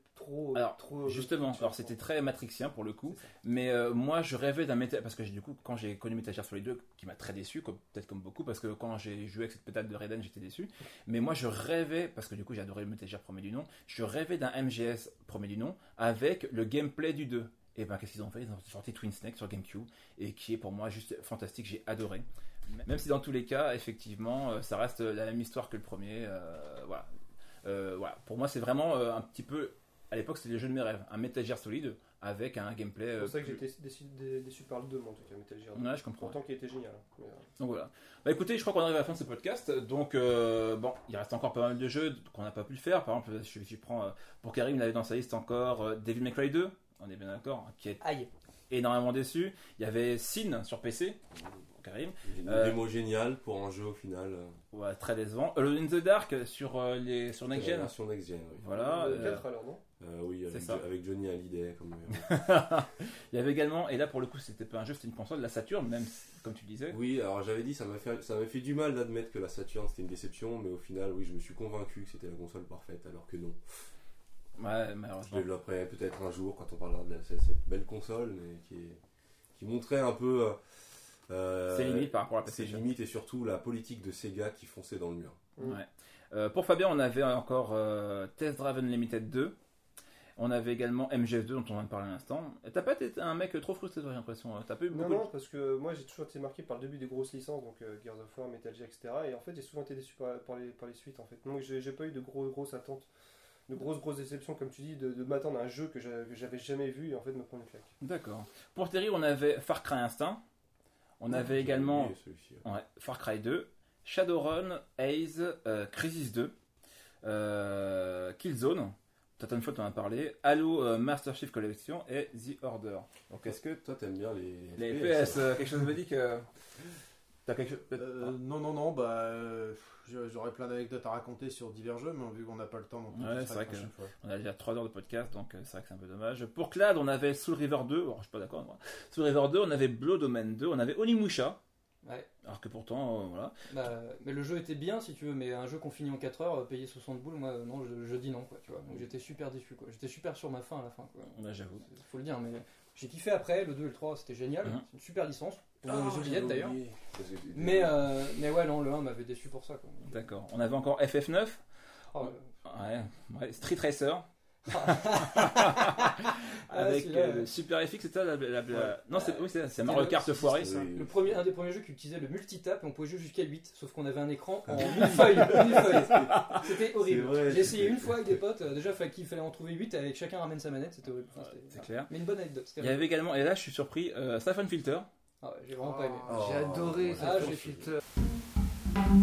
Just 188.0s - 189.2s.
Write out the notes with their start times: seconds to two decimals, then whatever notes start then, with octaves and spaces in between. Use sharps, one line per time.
188.17 A#3
188.56 A3
188.85 F3
188.96 G3
189.06 G3